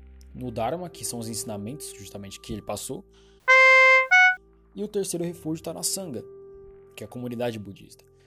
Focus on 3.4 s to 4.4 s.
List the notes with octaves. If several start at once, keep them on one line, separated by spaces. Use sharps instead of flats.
C5
F#5